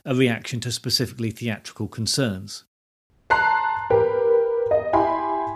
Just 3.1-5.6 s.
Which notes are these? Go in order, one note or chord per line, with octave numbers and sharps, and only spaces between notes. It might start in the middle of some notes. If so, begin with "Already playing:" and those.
A5 A#5 C6 F#6 C7
G4 A#4 B4
D#5
E4 G4 G#5 B5 C6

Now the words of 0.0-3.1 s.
a reaction to specifically theatrical concerns.